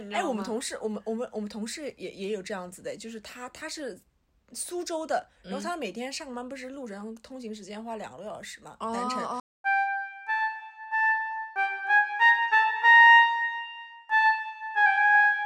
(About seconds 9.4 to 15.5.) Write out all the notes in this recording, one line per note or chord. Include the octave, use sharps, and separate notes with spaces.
G5
A5
A5
G5
G#5
A#5
A5
A#5
A5
G#5
G5
G#5